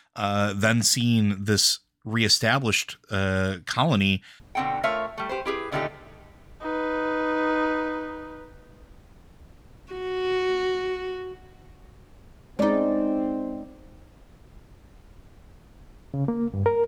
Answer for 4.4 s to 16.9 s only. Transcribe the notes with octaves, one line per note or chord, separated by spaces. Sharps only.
B2 D3 C4 F#5 G5
A3 F4 A#4 C#5 E5 F5
G3 A3
G4 B4 C5
E4 G4 G#4 B4
A#2 D3 D#3 A3 D#4 G4
D#4 B4
F#4
G#3 C4 C#4 D#4 D5
C#3
A#3
G2
A#4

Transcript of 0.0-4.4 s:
Uh, then seeing this reestablished uh, colony